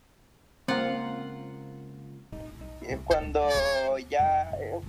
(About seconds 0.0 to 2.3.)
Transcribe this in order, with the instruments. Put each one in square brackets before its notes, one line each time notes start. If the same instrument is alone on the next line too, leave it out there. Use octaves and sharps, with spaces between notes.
[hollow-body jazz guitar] C#2 A#3 [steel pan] C4 [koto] F4 F#5